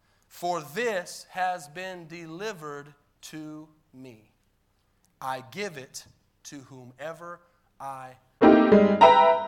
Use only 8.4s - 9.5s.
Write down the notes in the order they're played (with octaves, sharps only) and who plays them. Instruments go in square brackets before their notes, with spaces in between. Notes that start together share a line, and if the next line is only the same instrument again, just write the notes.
[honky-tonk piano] A3 A#3 C4 D#4 E4 G4
G3 G#3
B4 E5 G5 A#5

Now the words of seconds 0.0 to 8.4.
for this has been delivered to me. I give it to whomever I